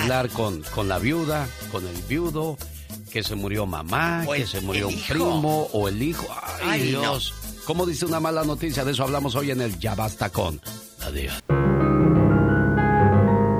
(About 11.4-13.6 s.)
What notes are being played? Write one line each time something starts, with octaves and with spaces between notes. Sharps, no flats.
C#2
G3
D#4
E1
G#1
F6
F#6
G#4
G2
G#1
A#5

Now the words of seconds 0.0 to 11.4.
hablar con, con la viuda, con el viudo, que se murió mamá, que se murió un primo o el hijo. Ay, Dios. ¿Cómo dice una mala noticia? De eso hablamos hoy en el Ya Basta con la